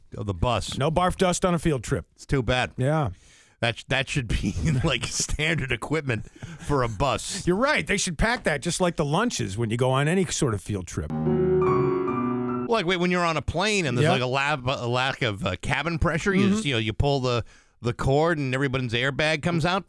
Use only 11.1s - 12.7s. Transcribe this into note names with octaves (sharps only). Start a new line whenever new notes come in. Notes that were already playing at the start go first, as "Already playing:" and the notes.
Already playing: D#2
F#3
D6
C#2 C#6
B2 D6
E6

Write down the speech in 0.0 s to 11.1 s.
of the bus. No barf dust on a field trip. It's too bad. Yeah. That that should be like standard equipment for a bus. You're right. They should pack that just like the lunches when you go on any sort of field trip.